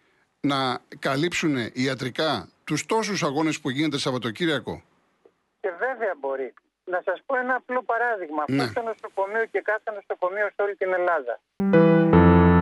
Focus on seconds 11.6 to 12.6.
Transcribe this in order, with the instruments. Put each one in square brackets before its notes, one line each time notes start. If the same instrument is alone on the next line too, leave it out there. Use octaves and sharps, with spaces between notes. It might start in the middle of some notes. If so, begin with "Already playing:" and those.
Already playing: [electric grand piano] G3
E3 B4
F2 A4